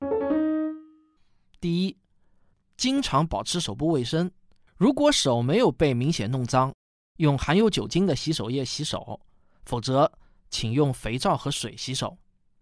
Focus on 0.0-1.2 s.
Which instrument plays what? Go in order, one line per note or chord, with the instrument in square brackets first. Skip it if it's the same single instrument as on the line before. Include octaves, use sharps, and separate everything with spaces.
[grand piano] C#4
A4
C#4
D#4